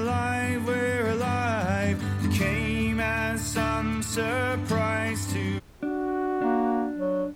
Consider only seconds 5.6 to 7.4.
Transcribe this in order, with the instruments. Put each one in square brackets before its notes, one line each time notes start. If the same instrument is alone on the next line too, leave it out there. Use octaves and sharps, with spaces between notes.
[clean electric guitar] D4 [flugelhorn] F#4
[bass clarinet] A#3 [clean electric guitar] D4
[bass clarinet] F#3